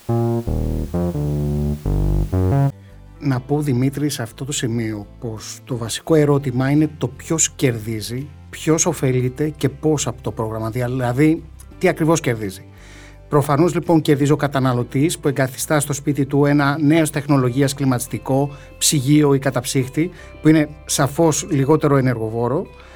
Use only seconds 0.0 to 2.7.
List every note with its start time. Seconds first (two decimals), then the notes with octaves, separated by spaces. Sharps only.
0.09 A#2
0.47 D#1
0.94 F2
1.14 D2
1.85 G1
2.33 F#2
2.52 C#3